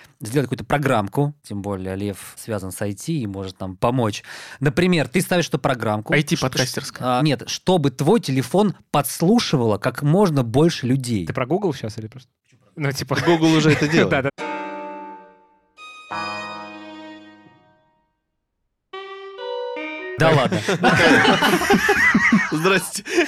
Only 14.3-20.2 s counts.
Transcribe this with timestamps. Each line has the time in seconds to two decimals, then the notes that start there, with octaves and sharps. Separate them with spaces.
14.38 F#3 G3 D4 D#4 A#4
15.78 D#6
16.11 G#2 E3 D#5 D#6
16.54 D#4
18.93 G4
19.38 B4 C#5 A#5
19.76 D#4 D7
19.99 F#4 A#6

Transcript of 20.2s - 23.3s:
Да ладно. Здрасте.